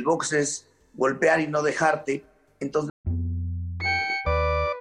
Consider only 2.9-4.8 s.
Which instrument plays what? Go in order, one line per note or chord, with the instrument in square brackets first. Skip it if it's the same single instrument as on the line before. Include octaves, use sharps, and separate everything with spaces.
[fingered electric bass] F2 B3
[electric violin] G5 C#7
[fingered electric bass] D#2 [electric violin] B4 [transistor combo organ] D5 D6